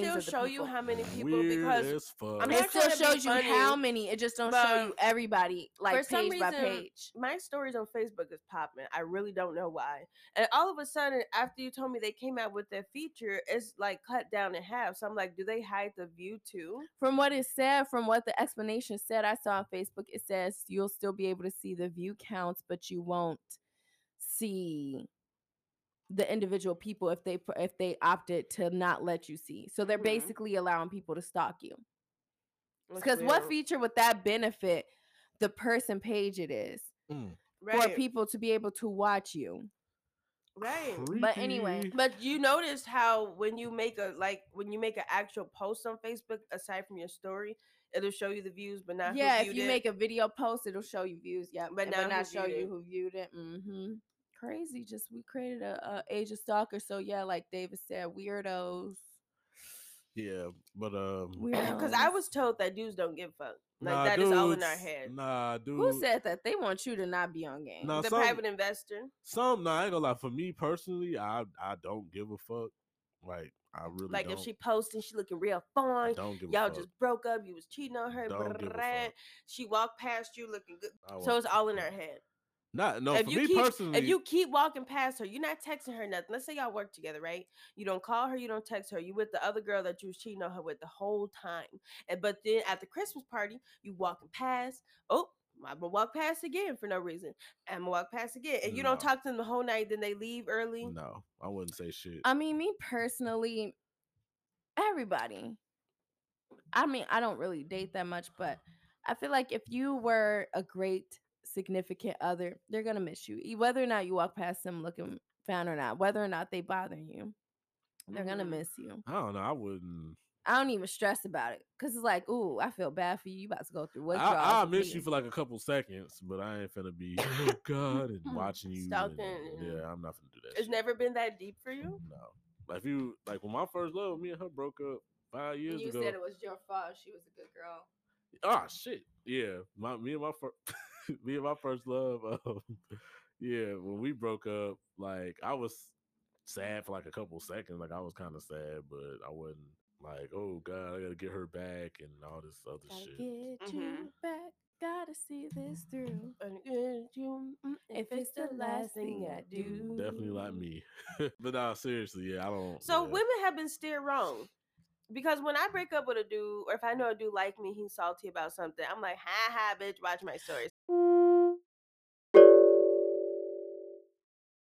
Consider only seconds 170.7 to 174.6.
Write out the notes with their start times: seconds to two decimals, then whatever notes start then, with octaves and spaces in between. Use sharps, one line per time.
170.90 F4
172.34 F4 G4 A4 B4 C#5 D5